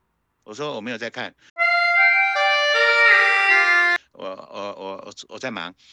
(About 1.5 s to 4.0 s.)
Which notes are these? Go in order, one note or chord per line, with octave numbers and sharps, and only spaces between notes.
F5
G5
D5
A#4
G4
F4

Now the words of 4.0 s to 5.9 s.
我我我我在忙。